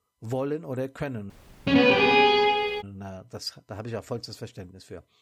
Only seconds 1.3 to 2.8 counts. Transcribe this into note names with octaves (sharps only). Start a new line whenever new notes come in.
C#4
B3
B4
G4
G#4